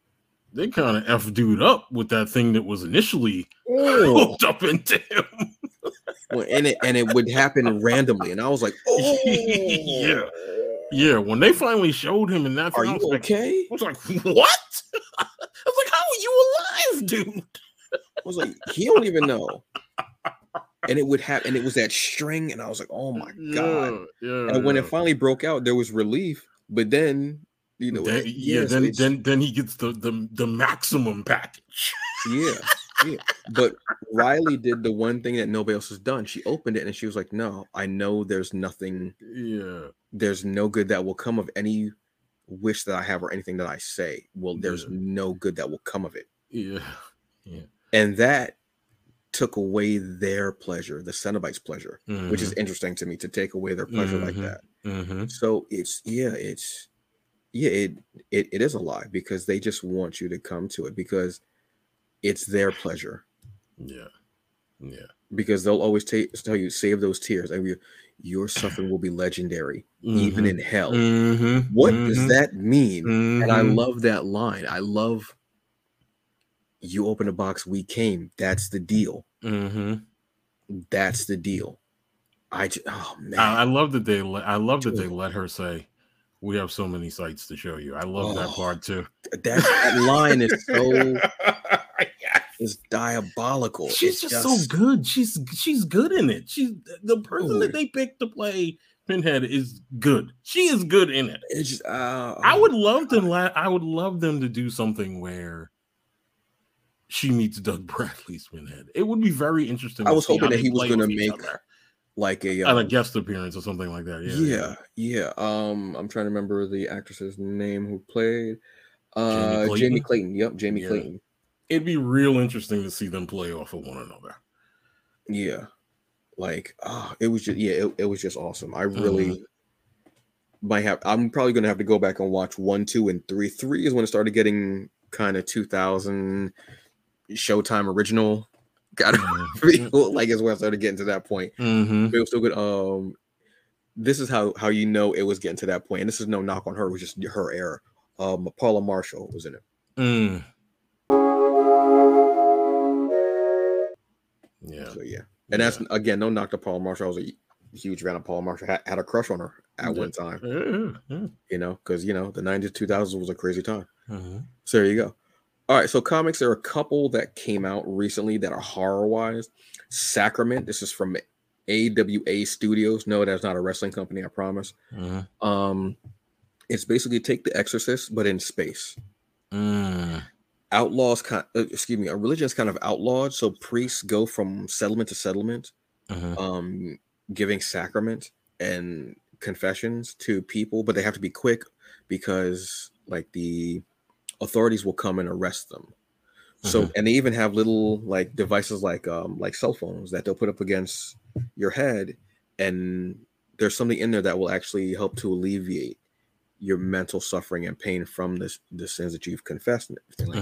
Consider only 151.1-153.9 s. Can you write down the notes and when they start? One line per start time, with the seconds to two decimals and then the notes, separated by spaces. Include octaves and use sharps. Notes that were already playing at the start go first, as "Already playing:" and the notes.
Already playing: C#4 E4 G#4 F#5
151.52 C#4 E4 G#4 F5
152.29 C#4 E4 G#4
153.07 F#4 A#4 C#5 D#5
153.77 D#5